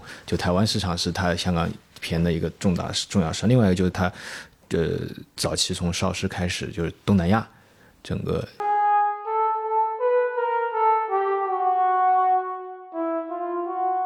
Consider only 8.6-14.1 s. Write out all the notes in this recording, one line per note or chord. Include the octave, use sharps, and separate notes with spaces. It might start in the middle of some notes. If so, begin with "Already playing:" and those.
Already playing: G#4
A4
A4
B4
A#4
A4
G4
F#4
E4
F4
F#4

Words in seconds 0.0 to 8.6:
就台湾市场是它香港片的一个重大重要市另外一个就是它，呃，早期从邵氏开始就是东南亚，整个